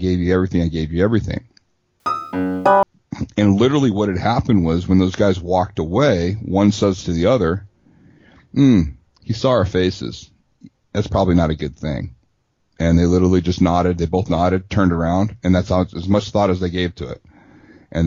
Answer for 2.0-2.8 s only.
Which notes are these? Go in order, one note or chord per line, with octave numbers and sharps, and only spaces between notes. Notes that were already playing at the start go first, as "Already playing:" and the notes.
D#6 E6
F#2
G3 G#5 D#6 F#6